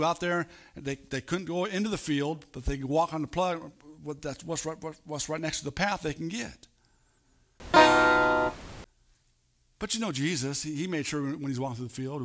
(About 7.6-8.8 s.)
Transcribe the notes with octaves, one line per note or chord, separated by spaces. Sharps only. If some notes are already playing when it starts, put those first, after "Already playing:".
B2 D#4 F4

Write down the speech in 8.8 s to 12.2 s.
But you know, Jesus, he, made sure when he's walking through the field, it